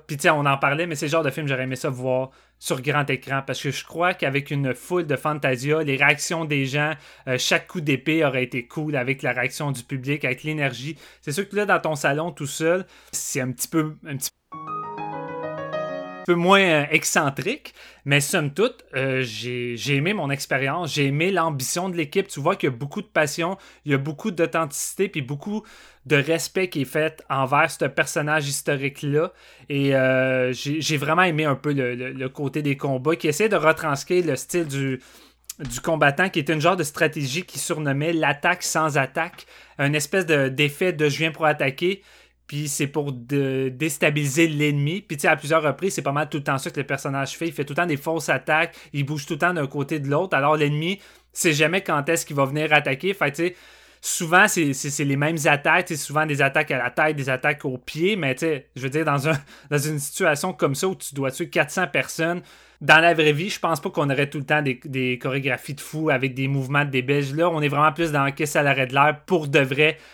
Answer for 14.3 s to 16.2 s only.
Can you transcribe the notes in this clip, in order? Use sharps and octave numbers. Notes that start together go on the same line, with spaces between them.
D#3 C#6
G#3 D#6
G#3 A#5
D#3 G#5
C#4 B4
D#3 B4
D#3 D#5
D#3 C#5
F#3 D#5
C#4
F#3